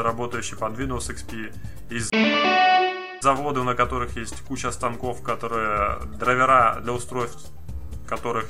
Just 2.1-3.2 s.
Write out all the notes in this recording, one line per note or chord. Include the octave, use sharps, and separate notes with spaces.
A3
D4
D5
F#4